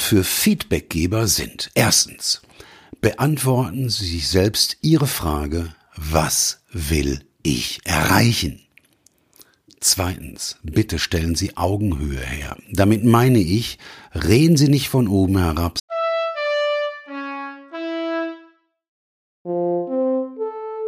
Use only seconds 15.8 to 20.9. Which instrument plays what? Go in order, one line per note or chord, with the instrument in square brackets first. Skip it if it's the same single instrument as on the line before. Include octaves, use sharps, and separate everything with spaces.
[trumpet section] E5
D5
C#4
E4
[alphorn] F3
C4
A4